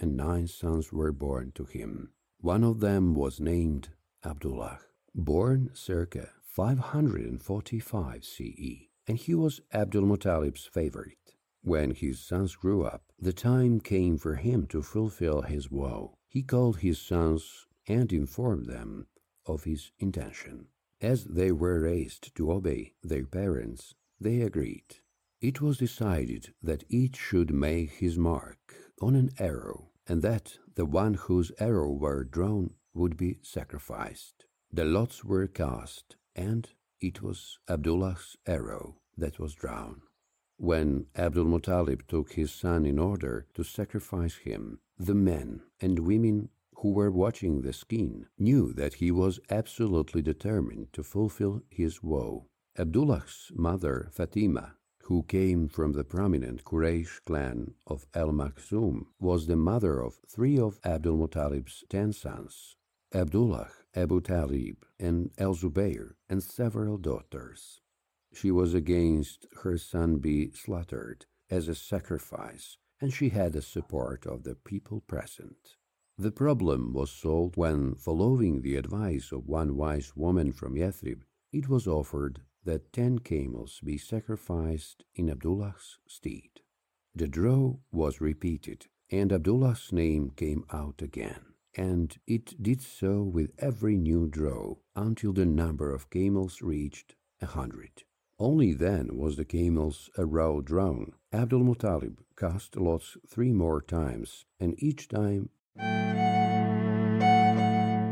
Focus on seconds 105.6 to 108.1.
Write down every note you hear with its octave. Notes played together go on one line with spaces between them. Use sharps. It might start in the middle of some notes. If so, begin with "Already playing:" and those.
A2 F#3 A3 G5
F#5
F#5
F#5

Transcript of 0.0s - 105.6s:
and nine sons were born to him. One of them was named Abdullah, born circa 545 CE, and he was Abdul Muttalib's favorite. When his sons grew up, the time came for him to fulfill his vow. He called his sons and informed them of his intention. As they were raised to obey their parents, they agreed. It was decided that each should make his mark on an arrow, and that the one whose arrow were drawn would be sacrificed. The lots were cast, and it was Abdullah's arrow that was drawn. When Abdul Muttalib took his son in order to sacrifice him, the men and women who were watching the skin knew that he was absolutely determined to fulfill his vow. Abdullah's mother, Fatima, who came from the prominent Quraysh clan of Al Makhzum, was the mother of three of Abdul Muttalib's ten sons Abdullah, Abu Talib, and Al Zubayr, and several daughters she was against her son be slaughtered as a sacrifice, and she had the support of the people present. The problem was solved when, following the advice of one wise woman from Yathrib, it was offered that ten camels be sacrificed in Abdullah's stead. The draw was repeated, and Abdullah's name came out again, and it did so with every new draw until the number of camels reached a hundred. Only then was the camel's arrow drawn. Abdul Muttalib cast lots three more times, and each time